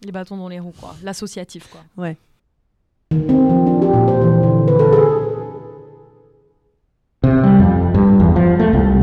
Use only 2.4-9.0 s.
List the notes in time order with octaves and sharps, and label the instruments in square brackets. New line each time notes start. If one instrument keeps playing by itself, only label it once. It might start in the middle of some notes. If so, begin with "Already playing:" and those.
[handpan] D#3
C4
F3
D4
G4
A#2
C5
E3
D3
B4
A4
G#4
[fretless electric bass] C3
G3
F2
G2
E2
F3
A3
C2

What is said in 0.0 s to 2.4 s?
Les bâtons dans les roues, quoi. L'associatif, quoi. Ouais.